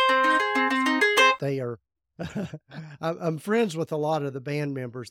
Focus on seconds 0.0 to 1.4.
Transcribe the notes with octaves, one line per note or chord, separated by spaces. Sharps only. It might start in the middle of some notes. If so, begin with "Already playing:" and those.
Already playing: C5
C4
D#4
G#4
C4
C4
D#4
G#4
C4 C5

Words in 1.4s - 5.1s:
they are. I'm friends with a lot of the band members.